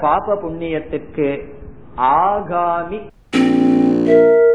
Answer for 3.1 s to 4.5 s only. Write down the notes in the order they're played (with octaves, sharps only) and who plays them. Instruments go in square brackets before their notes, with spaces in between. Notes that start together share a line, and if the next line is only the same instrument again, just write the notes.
[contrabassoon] A#1 [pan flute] C4
[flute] A#4 [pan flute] E5